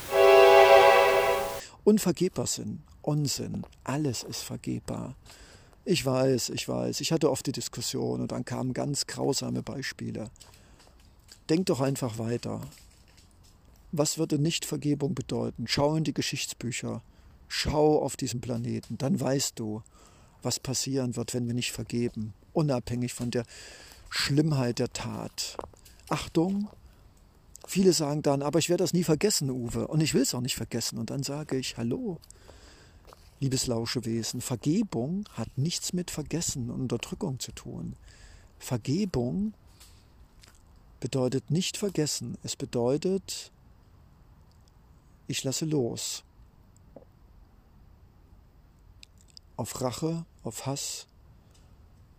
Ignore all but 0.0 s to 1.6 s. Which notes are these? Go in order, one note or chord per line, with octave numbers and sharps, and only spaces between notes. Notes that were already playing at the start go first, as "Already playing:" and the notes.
G4 G#4 B4 C#5 E5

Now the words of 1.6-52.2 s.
unvergebbar sind. Unsinn. Alles ist vergebbar. Ich weiß, ich weiß. Ich hatte oft die Diskussion und dann kamen ganz grausame Beispiele. Denk doch einfach weiter. Was würde Nichtvergebung bedeuten? Schau in die Geschichtsbücher. Schau auf diesen Planeten. Dann weißt du, was passieren wird, wenn wir nicht vergeben. Unabhängig von der Schlimmheit der Tat. Achtung, viele sagen dann, aber ich werde das nie vergessen, Uwe. Und ich will es auch nicht vergessen. Und dann sage ich, hallo, liebes Lauschewesen, Vergebung hat nichts mit Vergessen und Unterdrückung zu tun. Vergebung bedeutet nicht vergessen. Es bedeutet ich lasse los. Auf Rache, auf Hass.